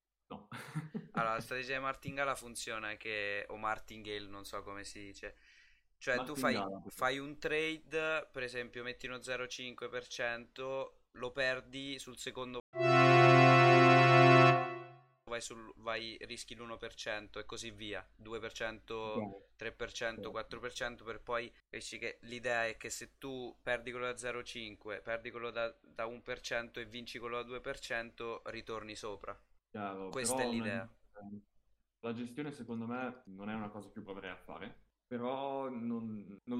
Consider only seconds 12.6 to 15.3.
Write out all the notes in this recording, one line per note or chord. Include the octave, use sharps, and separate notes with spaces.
C3 F4 F#4 E5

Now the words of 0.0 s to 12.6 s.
No. Allora, la strategia di martingala funziona che, o martingale, non so come si dice. Cioè, tu fai, fai un trade, per esempio, metti uno 0,5%, lo perdi, sul secondo